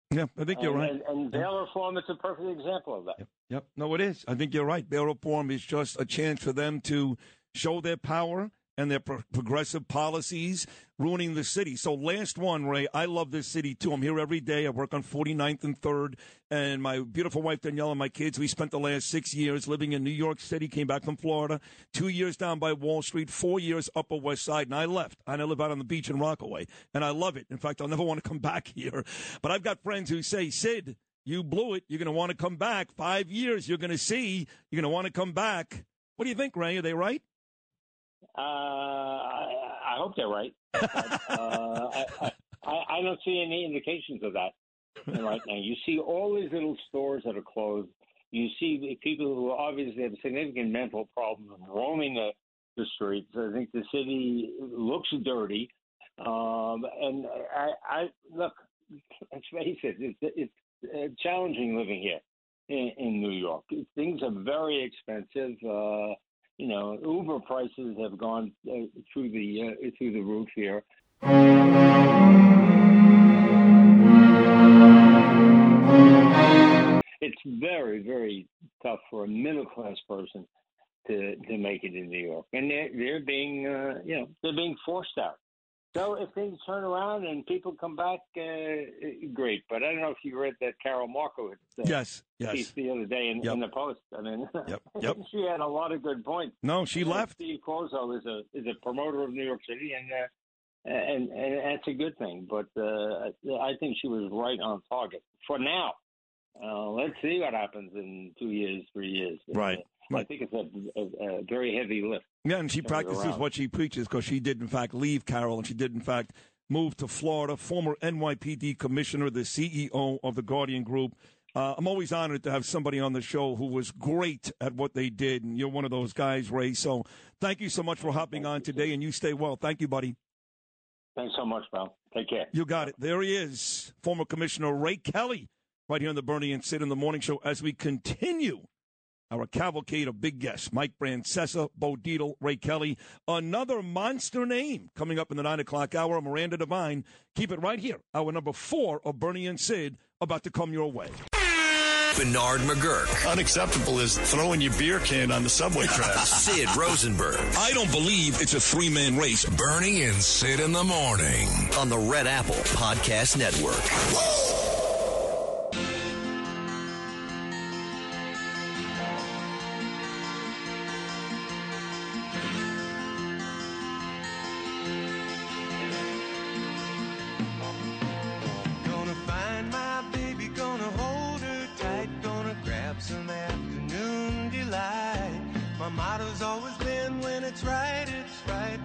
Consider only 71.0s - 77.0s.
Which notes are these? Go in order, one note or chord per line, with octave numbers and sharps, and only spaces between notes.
A#2 C#3 F3 C#4
C#3 C#4
G3
G#3
A#2 A#3
C3 F3
C#3 C#4
D#3 D#4